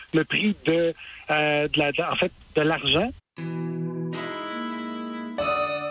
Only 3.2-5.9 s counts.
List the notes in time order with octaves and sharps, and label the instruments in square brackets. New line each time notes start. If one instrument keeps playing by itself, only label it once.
[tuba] B2 [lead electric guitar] E3
[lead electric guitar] G#3 D#4 [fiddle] E4
[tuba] A#3
[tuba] D3 [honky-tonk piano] D5 [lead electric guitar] F#5 [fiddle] D#6 E6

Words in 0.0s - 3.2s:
le prix de, euh, de la, de- en fait, de l'argent.